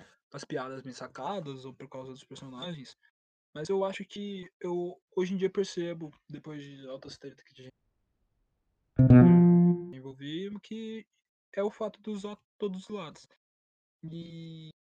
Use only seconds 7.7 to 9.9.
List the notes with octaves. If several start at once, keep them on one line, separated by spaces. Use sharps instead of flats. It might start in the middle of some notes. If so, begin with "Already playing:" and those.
C3
B2
F3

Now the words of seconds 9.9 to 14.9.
envolvi, que é o fato de usar todos os lados. E,